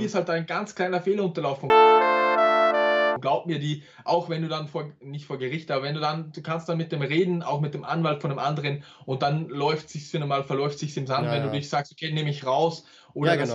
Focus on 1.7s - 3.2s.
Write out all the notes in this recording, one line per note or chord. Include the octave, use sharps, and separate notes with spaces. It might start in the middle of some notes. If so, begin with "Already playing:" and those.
Already playing: A3 D4 F4 A4
C5
E5
D5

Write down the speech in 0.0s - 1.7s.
mir ist halt ein ganz kleiner Fehler unterlaufen.